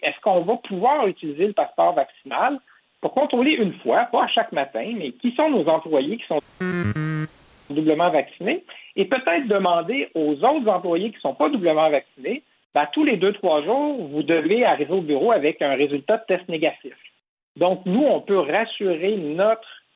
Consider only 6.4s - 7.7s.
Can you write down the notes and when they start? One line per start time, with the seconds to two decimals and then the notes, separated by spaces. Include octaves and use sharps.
6.61 F#3
6.72 F3
6.84 G#2
6.95 D#3